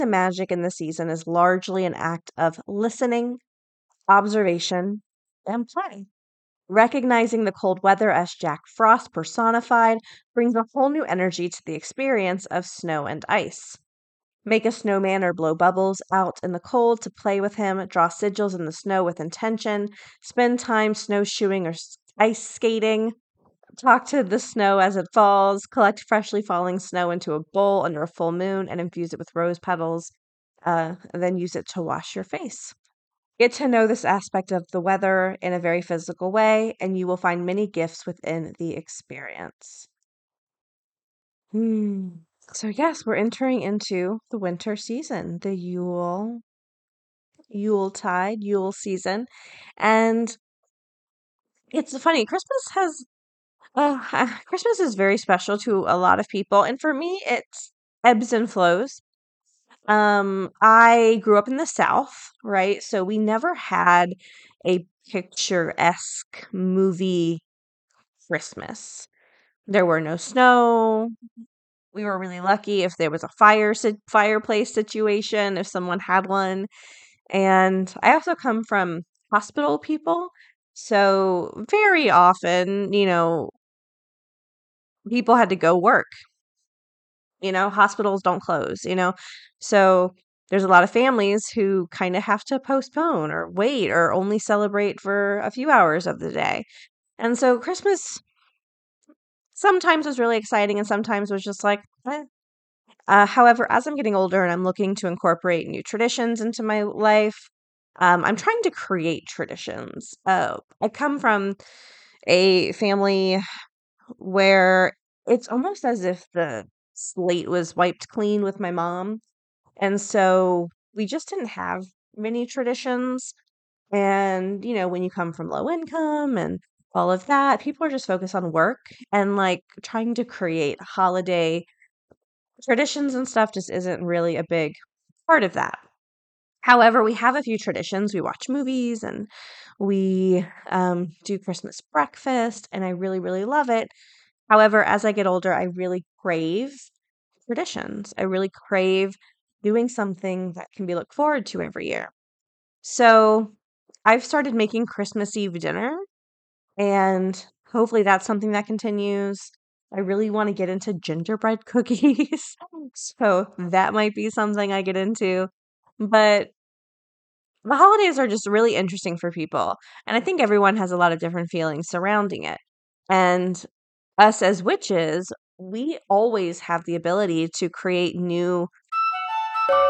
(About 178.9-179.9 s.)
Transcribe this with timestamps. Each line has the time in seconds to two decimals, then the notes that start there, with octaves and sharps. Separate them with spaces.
178.92 E6
179.12 F#5
179.27 A5
179.54 E6
179.69 C#5 F#5 D6